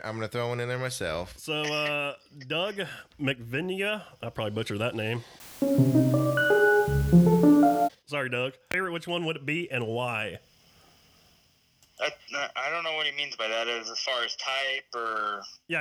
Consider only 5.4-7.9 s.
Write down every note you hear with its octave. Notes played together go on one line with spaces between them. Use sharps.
C#4
C3
D#4
D5
F#6
G#4
C#2
F3
A4
D4
F5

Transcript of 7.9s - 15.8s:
Sorry, Doug. Favorite, which one would it be and why? I, I don't know what he means by that as, as far as type or Yeah,